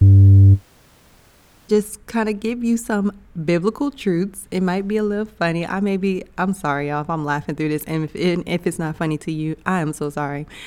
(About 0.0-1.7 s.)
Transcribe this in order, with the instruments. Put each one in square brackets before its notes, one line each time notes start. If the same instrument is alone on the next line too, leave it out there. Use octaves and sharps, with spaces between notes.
[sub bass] G2